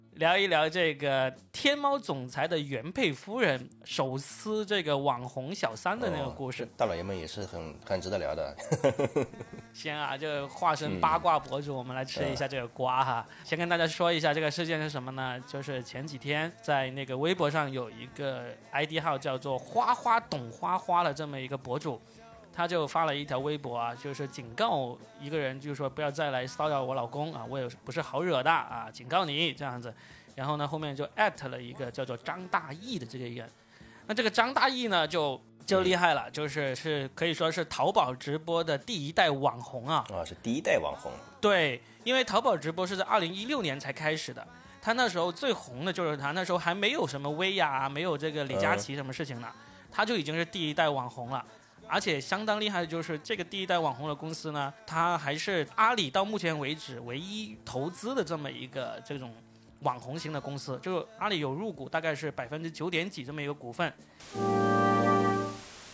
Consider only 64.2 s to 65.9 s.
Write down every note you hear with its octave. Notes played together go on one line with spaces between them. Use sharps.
A2 G3 A#3 D4 G4